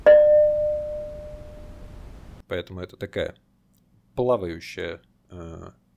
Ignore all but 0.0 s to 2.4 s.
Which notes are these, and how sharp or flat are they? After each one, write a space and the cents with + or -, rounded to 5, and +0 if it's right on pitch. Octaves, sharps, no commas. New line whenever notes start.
D5 +35